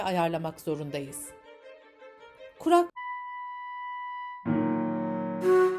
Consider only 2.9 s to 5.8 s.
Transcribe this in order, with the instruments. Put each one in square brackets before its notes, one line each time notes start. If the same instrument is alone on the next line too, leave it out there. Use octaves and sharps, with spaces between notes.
[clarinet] B5
[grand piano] A#2 D#3 [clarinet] F#3
[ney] F#4